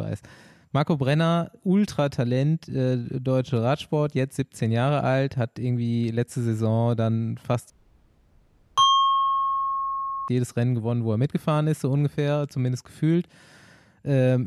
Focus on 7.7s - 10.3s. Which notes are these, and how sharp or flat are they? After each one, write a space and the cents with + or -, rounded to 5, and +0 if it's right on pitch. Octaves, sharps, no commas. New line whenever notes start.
C#6 -35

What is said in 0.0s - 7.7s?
weiß. Marco Brenner, Ultratalent, äh, deutsche Radsport, jetzt 17 Jahre alt, hat irgendwie letzte Saison dann fast